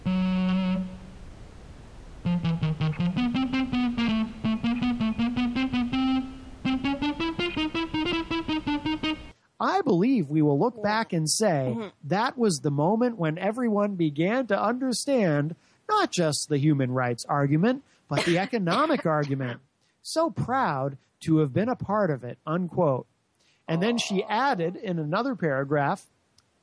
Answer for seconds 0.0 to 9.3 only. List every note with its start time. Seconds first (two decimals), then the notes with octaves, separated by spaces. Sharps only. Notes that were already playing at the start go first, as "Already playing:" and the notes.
0.06 F#3
2.26 F3
2.44 E3
2.62 D#3
2.81 D#3
3.00 F3
3.17 B3
3.35 C4
3.53 C4
3.73 B3
3.98 A#3
4.09 A3
4.45 A3
4.64 A#3
4.82 B3
5.00 A3
5.19 A#3
5.37 B3
5.56 C4
5.73 B3
5.93 C4
6.66 C4
6.85 C#4
7.02 D4
7.20 E4
7.40 F4
7.57 D#4
7.75 E4
7.94 D#4
8.06 F4
8.13 E4
8.31 E4
8.49 D#4
8.67 D4
8.86 D#4
9.04 D#4